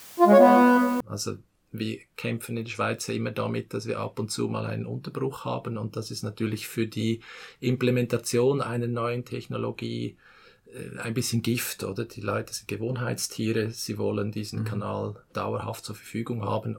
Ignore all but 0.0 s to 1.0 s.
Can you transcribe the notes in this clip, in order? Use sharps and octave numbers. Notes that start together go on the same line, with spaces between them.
F4
G#3
C#5
B3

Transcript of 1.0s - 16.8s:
Also wir kämpfen in der Schweiz ja immer damit, dass wir ab und zu mal einen Unterbruch haben und das ist natürlich für die Implementation einer neuen Technologie äh, ein bisschen Gift, oder? Die Leute sind Gewohnheitstiere, sie wollen diesen mhm. Kanal dauerhaft zur Verfügung haben.